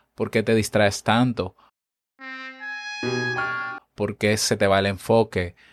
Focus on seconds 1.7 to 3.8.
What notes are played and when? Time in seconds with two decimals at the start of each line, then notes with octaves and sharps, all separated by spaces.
2.20 C4
2.61 G#5
3.03 B2 G4
3.36 D4 G5 C#6 F6